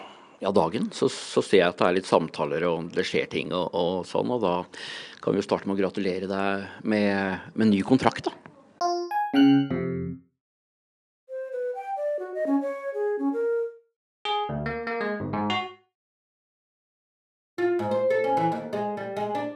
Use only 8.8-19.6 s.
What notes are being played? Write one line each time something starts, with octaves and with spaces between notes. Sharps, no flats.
F4
G#5
C#3 G5 F6 F#6
F2 C3
C5
B4
G5
D5
F#4
D#5
C#4
C#5
G#4
C#4
A#4
G#4
D2
A#3
A#3
G#3
G1
G#2
F#4
F4
G#2
C5
A4
C#4
E3
D#2
G#3
G3
G#3
D4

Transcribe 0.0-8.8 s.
ja, dagen så, så, ser jeg at det er litt samtaler og det skjer ting og, og sånn. Og da kan vi jo starte med å gratulere deg med, med ny kontrakt, da.